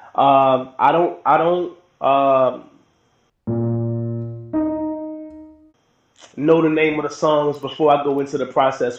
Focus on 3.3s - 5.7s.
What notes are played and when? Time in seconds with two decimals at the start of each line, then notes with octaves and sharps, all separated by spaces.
3.47 A#2
4.53 D#4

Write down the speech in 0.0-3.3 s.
Um, I don't, I don't um,